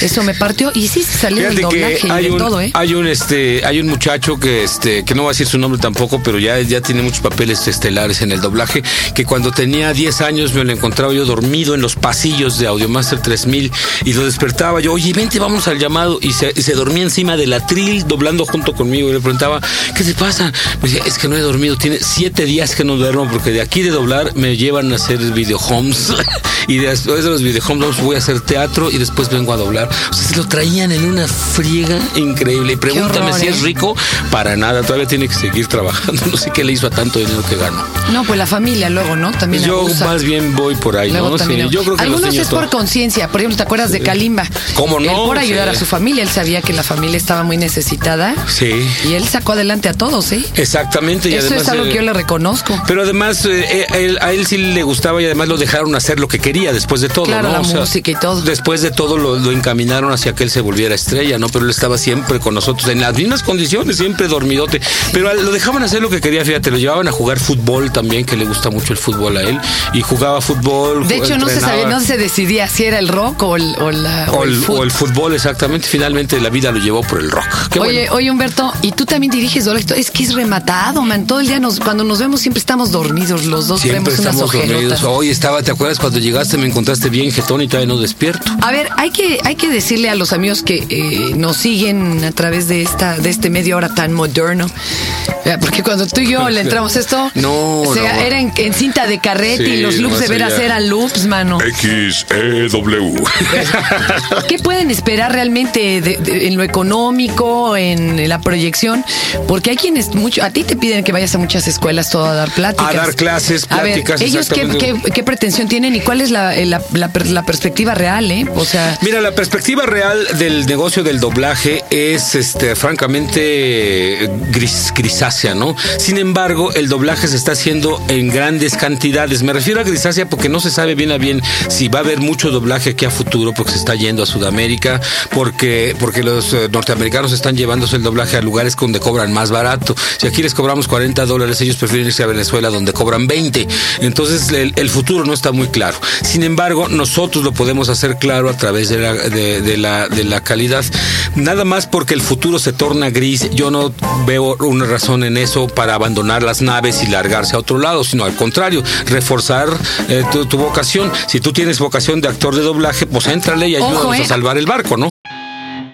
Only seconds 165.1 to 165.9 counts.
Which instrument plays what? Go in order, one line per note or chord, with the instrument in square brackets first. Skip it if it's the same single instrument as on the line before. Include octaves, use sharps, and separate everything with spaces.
[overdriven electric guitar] C3 G#5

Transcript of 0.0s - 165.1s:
Eso me partió. Y sí, se salió del Fíjate doblaje y hay de un, todo, ¿eh? hay un este hay un muchacho que este que no va a decir su nombre tampoco, pero ya, ya tiene muchos papeles estelares en el doblaje, que cuando tenía 10 años me lo encontraba yo dormido en los pasillos de Audiomaster 3000 y lo despertaba yo, "Oye, vente, vamos al llamado" y se, y se dormía encima del atril doblando junto conmigo y le preguntaba, "¿Qué te pasa?" Me decía, "Es que no he dormido, tiene siete días que no duermo porque de aquí de doblar me llevan a hacer videohomes y después de los videohomes voy a hacer teatro y después vengo a doblar." O sea, se lo traían en una friega increíble. Y pregúntame horror, si ¿eh? es rico, para nada, todavía tiene que seguir trabajando. No sé qué le hizo a tanto dinero que ganó. No, pues la familia luego, ¿no? También Yo abusa. más bien voy por ahí, Luego ¿no? Sí, yo creo que Algunos es por conciencia. Por ejemplo, ¿te acuerdas de Kalimba? ¿Cómo no? Él por ayudar Sí. a su familia. Él sabía que la familia estaba muy necesitada. Sí. Y él sacó adelante a todos, ¿eh? Exactamente. Y Eso además, es algo eh, que yo le reconozco. Pero además, eh, eh, él- a él sí le gustaba y además lo dejaron hacer lo que quería después de todo, Claro, ¿no? la O sea, música y todo. Después de todo lo, lo encaminaron hacia que él se volviera estrella, ¿no? Pero él estaba siempre con nosotros en las mismas condiciones, siempre dormidote. Pero lo dejaban hacer lo que quería, fíjate, lo llevaban a jugar fútbol también, que le gusta mucho el fútbol a él. Y jugaba fútbol. De hecho, no se sabía, no se decidía si era el rock o el, o la, O el, fútbol, exactamente. Finalmente la vida lo llevó por el rock. Qué Oye, bueno. oye, Humberto, y tú también diriges. Es que es rematado, man. Todo el día nos, cuando nos vemos siempre estamos dormidos. Los dos Siempre unas estamos dormidos. Hoy estaba, ¿te acuerdas cuando llegaste? Me encontraste bien jetón y todavía no despierto. A ver, hay que, hay que decirle a los amigos que eh, nos siguen a través de esta, de este medio hora tan moderno. Eh, Porque cuando tú y yo le entramos a esto, No, o sea, no. era en, en cinta de carrete Sí, y los loops de veras eran loops, mano. X-E-W. ¿Qué pueden esperar realmente de- de- en lo económico, en la proyección? Porque hay quienes mucho, a ti te piden que vayas a muchas escuelas todo a dar pláticas. A dar clases, A ver, pláticas, ellos qué, qué- qué pretensión tienen y cuál es la, la- la la perspectiva real, ¿eh? O sea, Mira, la perspectiva real del negocio del doblaje es, este, francamente, eh, gris, grisácea, ¿no? Sin embargo, el doblaje se está haciendo en grandes cantidades. Me refiero a grisácea porque no se sabe bien a bien si va a haber mucho doblaje aquí a futuro, porque se está yendo a Sudamérica, porque, porque los eh, norteamericanos están llevándose el doblaje a lugares donde cobran más barato. Si aquí les cobramos 40 dólares, ellos prefieren irse a Venezuela donde cobran 20. Entonces, el futuro no está muy claro. Sin embargo, nosotros lo podemos hacer claro a través de la, de, de la, de la calidad. Nada más porque el futuro se torna gris, yo no veo una razón en eso para abandonar las naves y largarse a otro lado, sino al contrario, reforzar eh, tu, tu vocación. Si tú tienes vocación de actor de doblaje, pues éntrale y ayúdanos Ojo, ¿eh? a salvar el barco, ¿no?